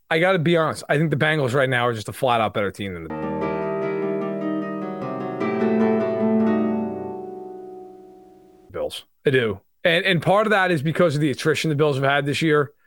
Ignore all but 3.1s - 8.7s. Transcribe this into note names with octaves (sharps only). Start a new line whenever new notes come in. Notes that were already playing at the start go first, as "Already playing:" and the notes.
Already playing: D#2 D#3 A5
G3
D#3 E4 G4
D#4
D#3 E4
G3
G3
D#4
D#4
F#3
C3
F#3
A2 E4 G4
A3 F#4 A4
A2 F#4 A4
A2 F#4 A4
A3
G2
D#4 F#4